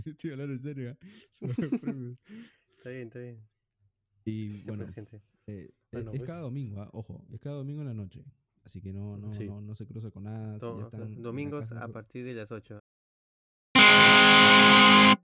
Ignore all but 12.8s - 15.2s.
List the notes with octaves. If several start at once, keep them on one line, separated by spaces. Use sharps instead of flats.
G#3 C4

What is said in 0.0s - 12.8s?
Estoy hablando en serio. ¿eh? está bien, está bien. Y bueno, eh, es pues cada domingo, ¿ah? ojo, es cada domingo en la noche. Así que no, no, no, no, se cruza con nada. domingos a partir de las 8.